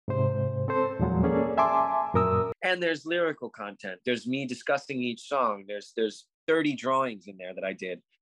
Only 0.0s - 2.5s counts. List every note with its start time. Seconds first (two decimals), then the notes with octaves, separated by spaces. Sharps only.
0.08 G#2 C3 C5
0.68 C4 A4 C5
0.99 E2 A#2 F3 F#3 G#3
1.23 A#3 C#4 G#4 A4 D5
1.58 E5 G#5 A5 C6 D6
2.14 F#2 A#2 A#4 D#6 E6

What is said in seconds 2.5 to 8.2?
And there's lyrical content. There's me discussing each song. There's there's 30 drawings in there that I did.